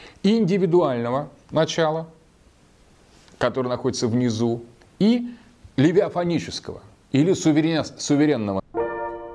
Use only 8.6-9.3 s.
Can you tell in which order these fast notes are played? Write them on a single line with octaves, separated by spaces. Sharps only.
F4 A#4 D5